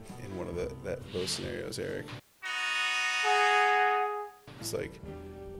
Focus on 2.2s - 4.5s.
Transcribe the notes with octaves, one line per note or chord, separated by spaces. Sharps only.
B3 D#4 F#4
G#4 F#5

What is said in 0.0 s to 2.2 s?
in one of the that those scenarios Eric.